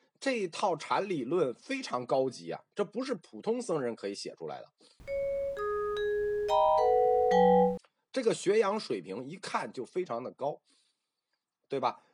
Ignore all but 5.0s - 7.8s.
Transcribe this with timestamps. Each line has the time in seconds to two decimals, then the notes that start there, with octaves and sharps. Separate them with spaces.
5.08 C#5
5.57 G#4 D#6
5.97 G#4
6.49 D#5 G5 A#5 B5
6.77 A4 B4 F#5
7.31 F#3 B4 G5 G#5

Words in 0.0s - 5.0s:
这一套禅理论非常高级啊？这不是普通僧人可以写出来的，